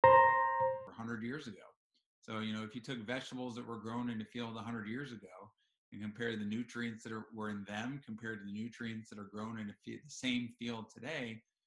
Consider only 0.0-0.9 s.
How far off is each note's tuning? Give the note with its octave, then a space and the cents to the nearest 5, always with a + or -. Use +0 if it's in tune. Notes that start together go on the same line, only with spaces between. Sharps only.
C5 +10 A#5 +0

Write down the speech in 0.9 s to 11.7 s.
100 years ago. So, you know, if you took vegetables that were grown in a field 100 years ago and compare the nutrients that are, were in them compared to the nutrients that are grown in the same field today,